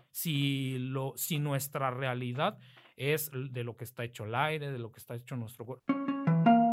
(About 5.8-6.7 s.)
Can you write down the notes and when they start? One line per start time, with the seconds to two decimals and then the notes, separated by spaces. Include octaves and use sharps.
5.89 C#4
6.08 C#4
6.27 E3
6.46 A#3 F5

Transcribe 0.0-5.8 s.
Si, lo, si nuestra realidad es de lo que está hecho el aire, de lo que está hecho nuestro cuerpo.